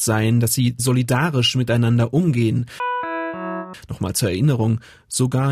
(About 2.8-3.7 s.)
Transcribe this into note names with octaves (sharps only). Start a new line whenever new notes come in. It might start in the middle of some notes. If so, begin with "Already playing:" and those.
Already playing: B4
E4
F#3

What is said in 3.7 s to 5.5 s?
Nochmal zur Erinnerung, Sogar